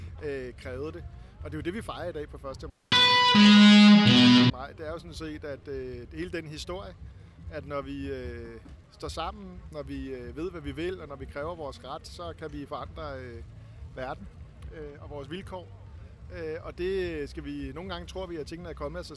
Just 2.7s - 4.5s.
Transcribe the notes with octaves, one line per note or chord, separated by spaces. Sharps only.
B4
G#3
B2